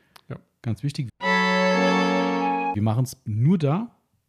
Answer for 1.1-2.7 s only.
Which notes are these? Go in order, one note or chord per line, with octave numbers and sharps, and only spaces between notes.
F#3 A4 C#5 B5
A#3 C#4
G#5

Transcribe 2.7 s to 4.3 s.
Wir machen es nur da,